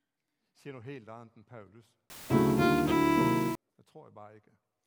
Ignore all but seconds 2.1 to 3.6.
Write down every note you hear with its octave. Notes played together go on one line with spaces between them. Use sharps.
D2 C#3 F#3 A3 E4
D#2 D3 G3 A#3 F4
D2 D3 F#3 E4
C3 D#3 F#3 A#3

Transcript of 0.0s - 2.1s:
sier noe helt annet enn Paulus.